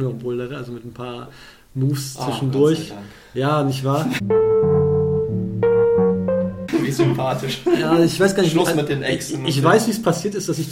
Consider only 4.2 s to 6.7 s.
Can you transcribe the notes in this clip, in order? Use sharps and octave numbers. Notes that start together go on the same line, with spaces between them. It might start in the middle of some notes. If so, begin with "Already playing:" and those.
Already playing: A2 G3
A4
F#2 D3 F#3
A2 F#3
A#4
G2 F#3
C5